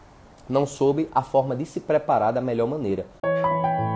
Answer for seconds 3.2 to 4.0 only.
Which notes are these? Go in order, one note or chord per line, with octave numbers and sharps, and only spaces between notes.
E3 C#5
B5
E3
G5
A2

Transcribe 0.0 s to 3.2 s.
não soube a forma de se preparar da melhor maneira.